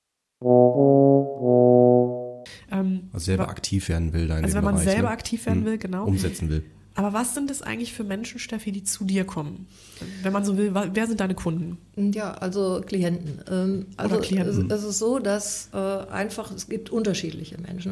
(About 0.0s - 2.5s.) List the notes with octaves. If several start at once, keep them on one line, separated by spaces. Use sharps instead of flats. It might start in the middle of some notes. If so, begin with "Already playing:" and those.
B2
C#3
B2